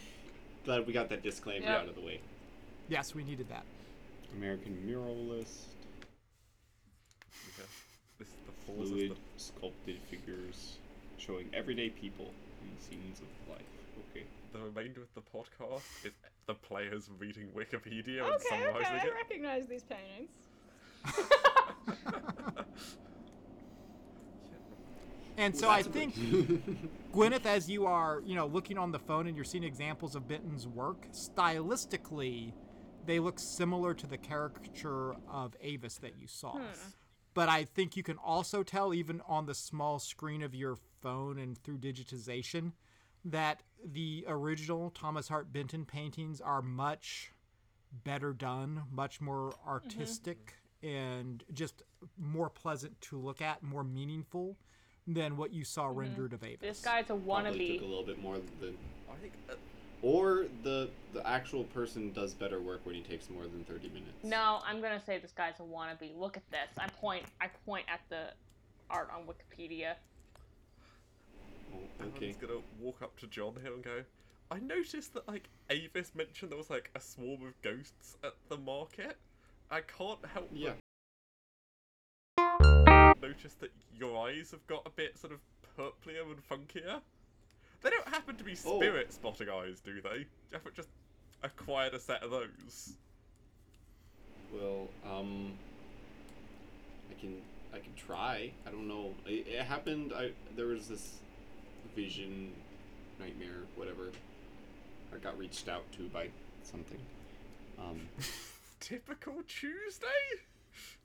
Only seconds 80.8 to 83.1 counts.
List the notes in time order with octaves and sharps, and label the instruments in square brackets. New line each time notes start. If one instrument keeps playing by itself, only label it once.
[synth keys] F4
D2 F6
[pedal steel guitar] D#4 G4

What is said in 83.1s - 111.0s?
but notice that your eyes have got a bit sort of purplier and funkier. They don't happen to be Oh. spirit spotting eyes, do they? You just acquired a set of those. Well, um, I can I can try. I don't know. It, it happened. I there was this vision, nightmare, whatever. I got reached out to by something. Um, Typical Tuesday.